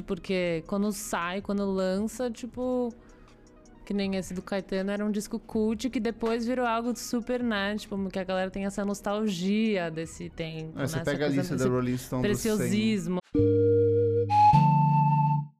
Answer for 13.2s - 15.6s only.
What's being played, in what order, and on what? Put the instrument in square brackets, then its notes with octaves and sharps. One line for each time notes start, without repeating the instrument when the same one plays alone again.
[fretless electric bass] G#2 D4 [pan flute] A#4
[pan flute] G#5
[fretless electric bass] D3 F3 A3 [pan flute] A5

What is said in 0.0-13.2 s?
porque quando sai, quando lança, tipo. Que nem esse do Caetano era um disco cult que depois virou algo super, né? Tipo, que a galera tem essa nostalgia desse tempo. É, você né? pega a lista da Rolling Stone dos 100. Preciosismo,